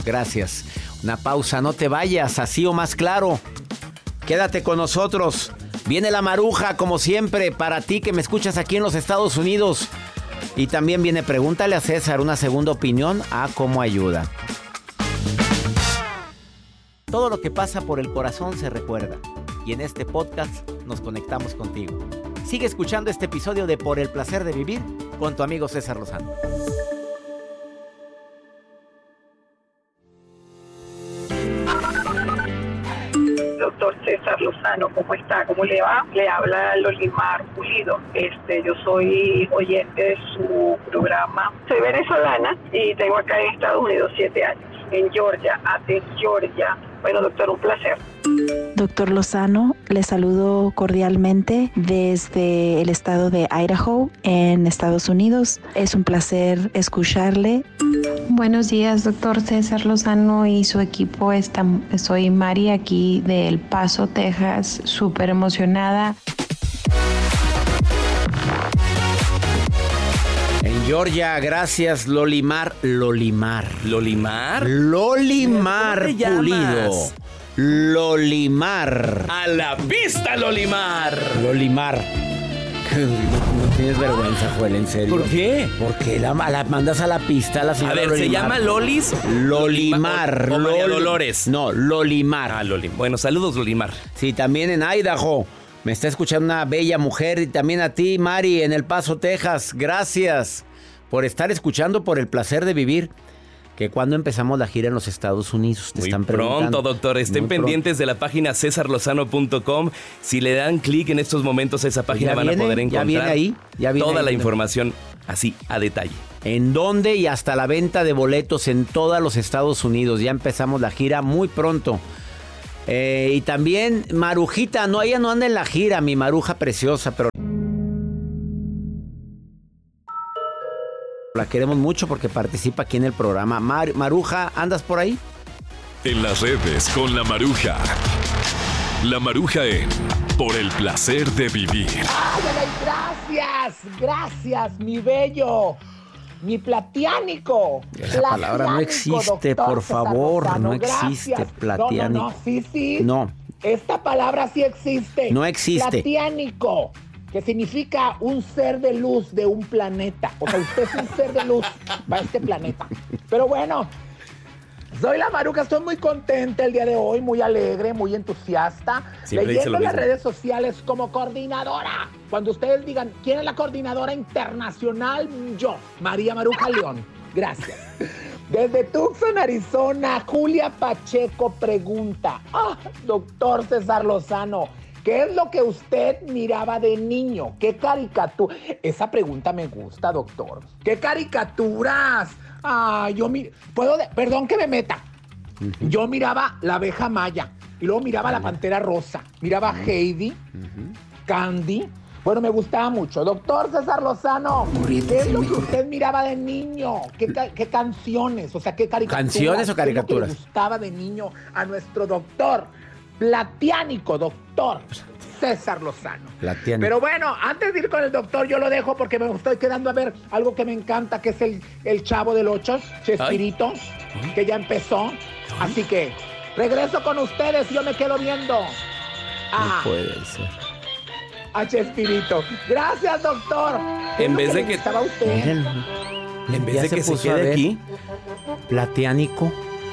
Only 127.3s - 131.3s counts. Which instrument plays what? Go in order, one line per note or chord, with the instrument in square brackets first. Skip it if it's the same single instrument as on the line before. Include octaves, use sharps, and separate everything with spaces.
[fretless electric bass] E1 D#2 G#3
[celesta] A#5 E6
A4 A#4 D#5 E6 F#7
B4 C5 G#6